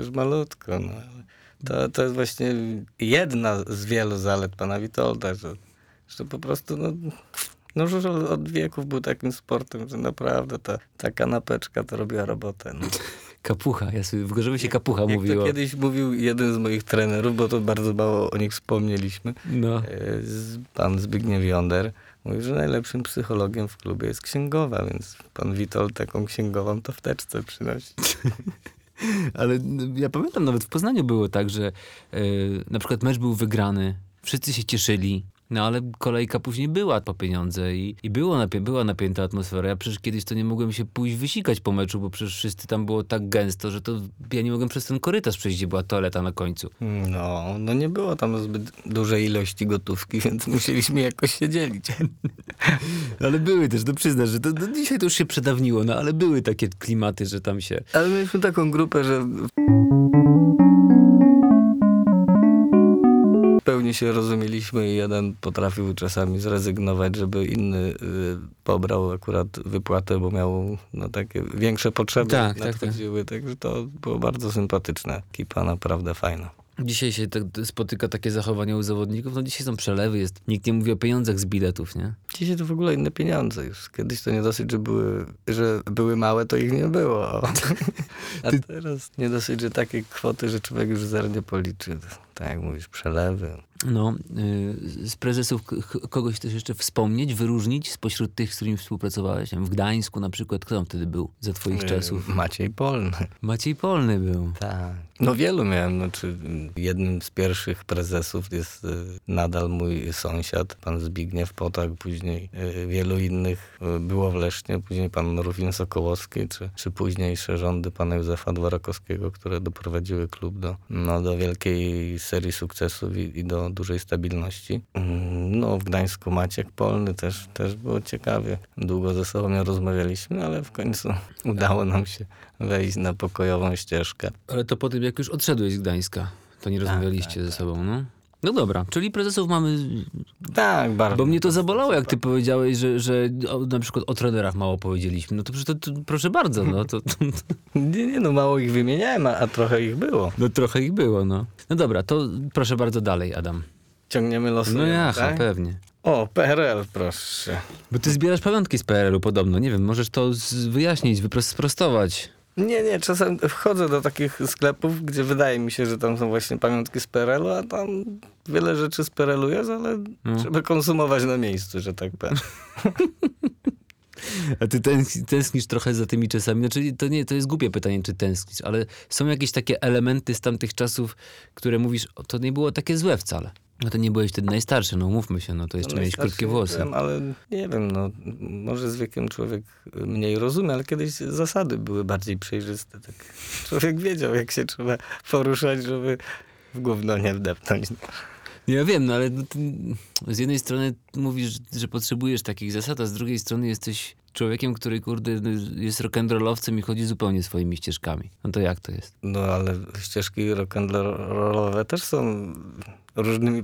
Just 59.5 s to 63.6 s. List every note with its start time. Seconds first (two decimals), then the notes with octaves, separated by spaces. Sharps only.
59.58 D4
59.68 A2 C#4
59.91 C#3
60.14 D3 D4
60.26 D3
60.36 E3
60.59 F#3 C#4
60.90 B3
61.21 C#4
61.43 B3
61.51 A3
61.82 G#3
62.07 G#3
62.12 F#3
62.28 F#3
62.35 G#3
62.43 A3 D4
62.73 G#3 F#4
63.04 B3
63.24 G#3
63.34 A3 G#4
63.44 F#4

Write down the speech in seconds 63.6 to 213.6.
pełni się rozumieliśmy i jeden potrafił czasami zrezygnować, żeby inny y, pobrał akurat wypłatę, bo miał no, takie większe potrzeby Tak, tak, nadchodziły, także to było bardzo sympatyczne. Ekipa naprawdę fajna. Dzisiaj się tak spotyka takie zachowania u zawodników, no dzisiaj są przelewy, jest, nikt nie mówi o pieniądzach z biletów, nie? Dzisiaj to w ogóle inne pieniądze już. Kiedyś to nie dosyć, że były, że były małe, to ich nie było. A teraz nie dosyć, że takie kwoty, że człowiek już zer nie policzy. Tak jak mówisz, przelewy. No, y, z prezesów kogoś też jeszcze wspomnieć, wyróżnić spośród tych, z którymi współpracowałeś? W Gdańsku na przykład, kto tam wtedy był za twoich E, czasów? Maciej Polny. Maciej Polny był. Tak. No wielu miałem. Znaczy, jednym z pierwszych prezesów jest y, nadal mój sąsiad, pan Zbigniew Potak, później y, wielu innych y, było w Lesznie, później pan Rufin Sokołowski, czy, czy późniejsze rządy pana Józefa Dworakowskiego, które doprowadziły klub do, no, do wielkiej serii sukcesów i, i do dużej stabilności. Mm, No w Gdańsku Maciek Polny też, też było ciekawie. Długo ze sobą nie rozmawialiśmy, ale w końcu udało nam się wejść na pokojową ścieżkę. Ale to po tym, jak już odszedłeś z Gdańska, to nie rozmawialiście tak, ze sobą, no? No dobra, czyli prezesów mamy... Tak, bardzo. Bo mnie to zabolało, jak ty powiedziałeś, że, że o, na przykład o trenerach mało powiedzieliśmy. No to, to, to proszę bardzo, no to, to, Nie, nie, no mało ich wymieniałem, a, a trochę ich było. no trochę ich było, no. No dobra, to proszę bardzo dalej, Adam. Ciągniemy losy. No jaha, tak? pewnie. O, PRL, proszę. Bo ty zbierasz pamiątki z PRL-u podobno, nie wiem, możesz to wyjaśnić, wyprost- sprostować. Nie, nie, czasem wchodzę do takich sklepów, gdzie wydaje mi się, że tam są właśnie pamiątki z PRL-u, a tam wiele rzeczy z PRL-u jest, ale No. trzeba konsumować na miejscu, że tak powiem. A ty tęsk- tęsknisz trochę za tymi czasami. Znaczy, to nie, to jest głupie pytanie, czy tęsknisz, ale są jakieś takie elementy z tamtych czasów, które mówisz, to nie było takie złe wcale. No to nie byłeś wtedy najstarszy, no umówmy się, no to jeszcze No, miałeś krótkie włosy. byłem, ale nie wiem, no może z wiekiem człowiek mniej rozumie, ale kiedyś zasady były bardziej przejrzyste. Tak. Człowiek wiedział, jak się trzeba poruszać, żeby w gówno nie wdepnąć. Ja wiem, no ale no z jednej strony mówisz, że potrzebujesz takich zasad, a z drugiej strony jesteś człowiekiem, który kurde jest rock'n'rollowcem i chodzi zupełnie swoimi ścieżkami. No to jak to jest? No ale ścieżki rock'n'rollowe też są różnymi